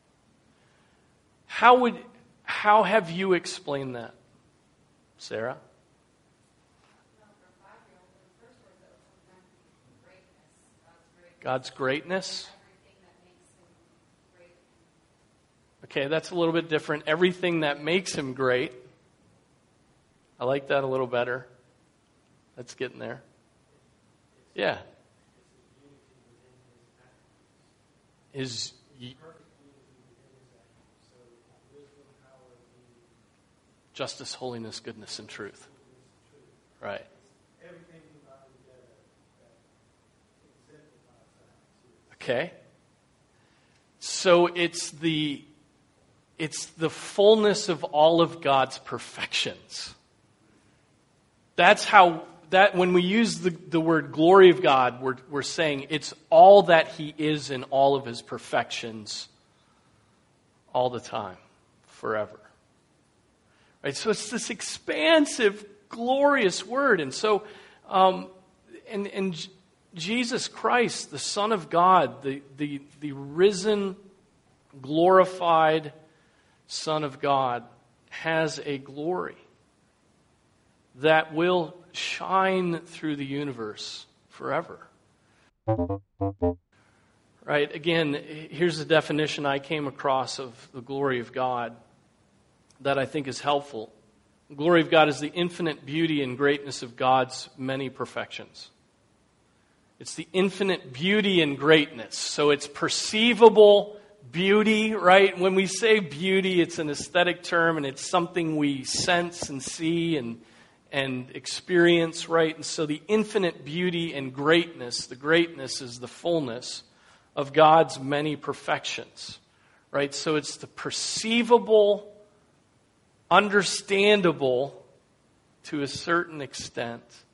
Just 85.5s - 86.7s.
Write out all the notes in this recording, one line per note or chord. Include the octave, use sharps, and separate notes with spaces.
A2
F2
G2
G2
F2